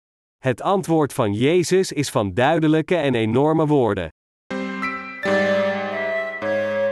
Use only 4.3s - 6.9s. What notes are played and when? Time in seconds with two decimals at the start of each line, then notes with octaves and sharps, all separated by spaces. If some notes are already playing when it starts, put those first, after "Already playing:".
4.51 G3 C4 C5
4.82 E6 B6 D7
5.23 G#2 G3 D5 A6
5.92 E5
6.42 G#2 C#5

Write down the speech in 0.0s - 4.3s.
Het antwoord van Jezus is van duidelijke en enorme woorden.